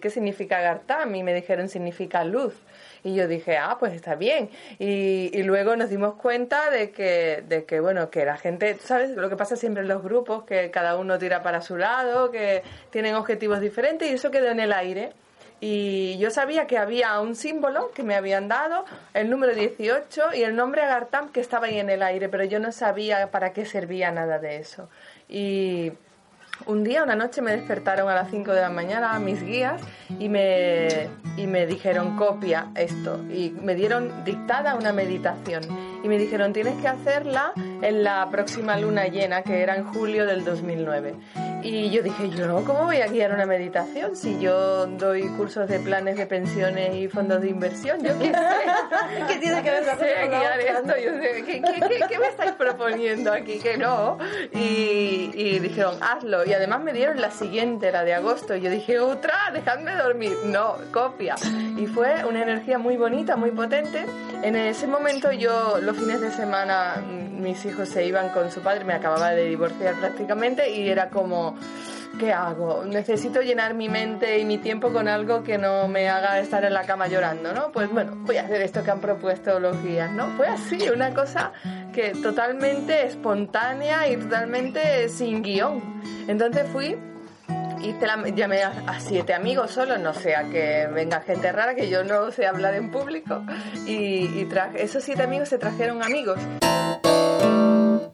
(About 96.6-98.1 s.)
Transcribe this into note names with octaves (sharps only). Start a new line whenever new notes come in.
D2 E3 C4 E4 A5 A#5
E3 D4 D#4 C#5
G3 A3